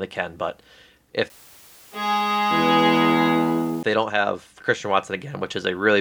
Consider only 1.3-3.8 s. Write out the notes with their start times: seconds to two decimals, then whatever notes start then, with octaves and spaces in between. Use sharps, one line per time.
1.95 G#3 G#4
2.51 E2 B4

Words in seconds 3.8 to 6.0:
they don't have Christian Watson again, which is a really